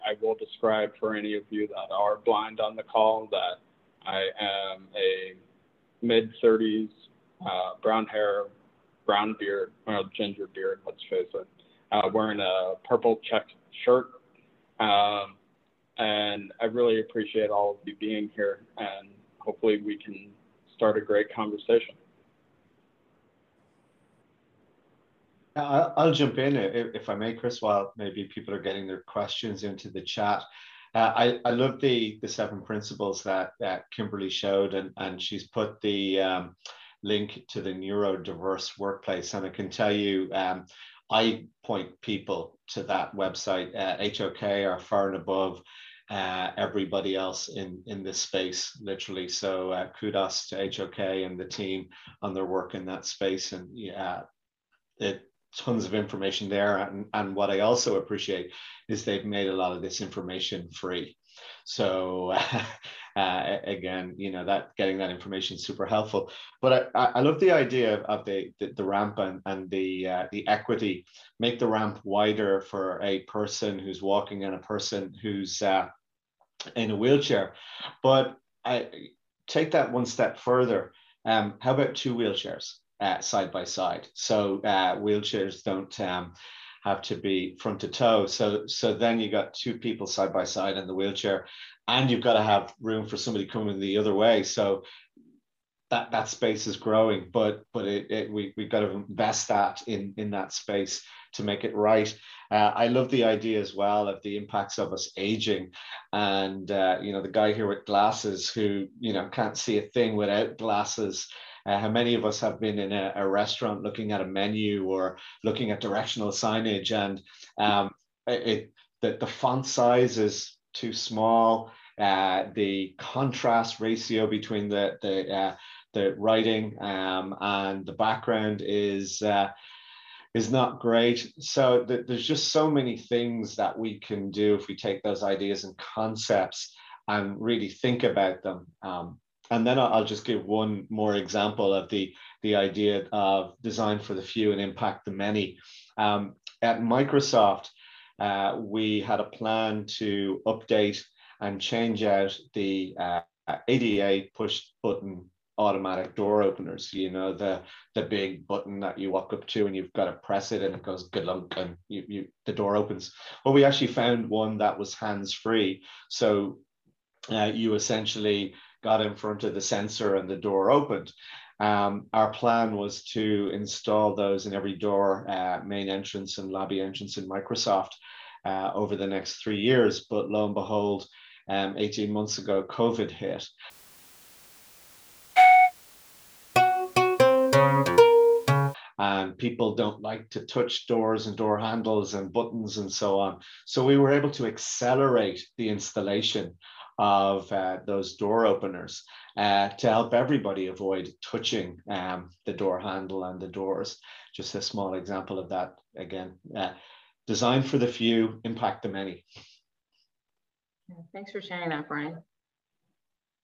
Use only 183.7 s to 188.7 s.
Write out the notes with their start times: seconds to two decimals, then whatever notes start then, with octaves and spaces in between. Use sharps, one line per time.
185.37 F#5
186.56 F#4
186.96 F#4
187.20 C4
187.53 C#3
187.86 F2
187.98 A#4
188.48 C#3